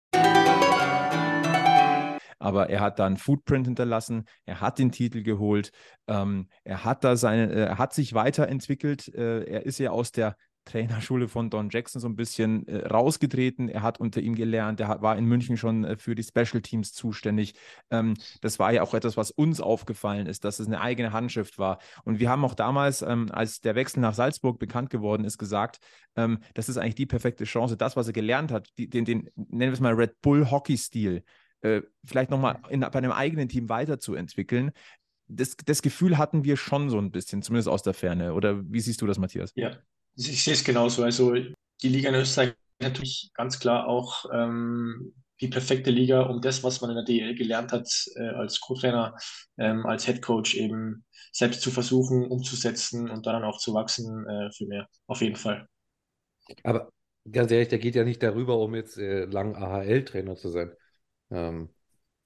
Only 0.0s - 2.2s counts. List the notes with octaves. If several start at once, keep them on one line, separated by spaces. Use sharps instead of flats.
A2 E3 B3 D4 F#4
G4
G4
G2 F#3 C#4 E4 B4
C#5
F#5
F#2 C#3 G3 D4
A2 E3 A3 D4
C#3 E3 E5
F#5
G5
D3 F#3 C#4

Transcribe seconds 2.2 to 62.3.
aber er hat da einen Footprint hinterlassen, er hat den Titel geholt, ähm, er hat da seine, äh, er hat sich weiterentwickelt, äh, er ist ja aus der Trainerschule von Don Jackson so ein bisschen äh, rausgetreten. Er hat unter ihm gelernt. Er hat, war in München schon äh, für die Special Teams zuständig. Ähm, das war ja auch etwas, was uns aufgefallen ist, dass es eine eigene Handschrift war. Und wir haben auch damals, ähm, als der Wechsel nach Salzburg bekannt geworden ist, gesagt, ähm, das ist eigentlich die perfekte Chance, das, was er gelernt hat, die, den, den, nennen wir es mal Red Bull Hockey-Stil, äh, vielleicht nochmal bei einem eigenen Team weiterzuentwickeln. Das, das Gefühl hatten wir schon so ein bisschen, zumindest aus der Ferne. Oder wie siehst du das, Matthias? Ja, ich sehe es genauso. Also die Liga in Österreich natürlich ganz klar auch ähm, die perfekte Liga, um das, was man in der DL gelernt hat, äh, als Co-Trainer, ähm, als Head Coach eben selbst zu versuchen, umzusetzen und dann auch zu wachsen äh, für mehr. Auf jeden Fall. Aber ganz ehrlich, der geht ja nicht darüber, um jetzt äh, lang AHL-Trainer zu sein. Ähm,